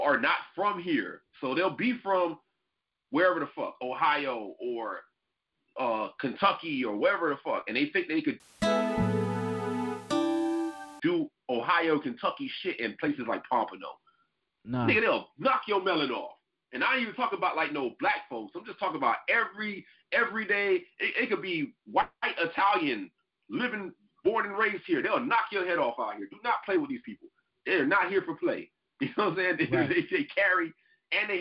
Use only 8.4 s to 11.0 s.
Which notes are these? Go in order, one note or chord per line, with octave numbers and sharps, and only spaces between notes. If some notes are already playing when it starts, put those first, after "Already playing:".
G#3 B3 E4 G#4 A4 E5
A2 F#3 A#3
D4 E4 G5